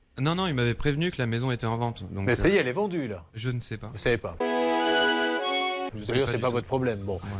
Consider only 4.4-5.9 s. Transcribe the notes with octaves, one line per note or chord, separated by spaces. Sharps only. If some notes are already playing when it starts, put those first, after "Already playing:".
Already playing: B3 E4 G#4
F#6
C#4 F#4 C#6